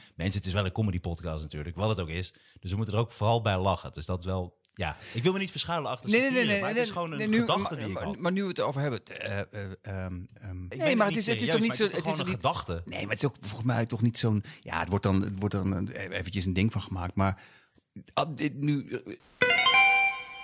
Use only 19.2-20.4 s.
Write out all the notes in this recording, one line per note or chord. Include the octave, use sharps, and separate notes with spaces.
B4
F5
F#5
C6
G5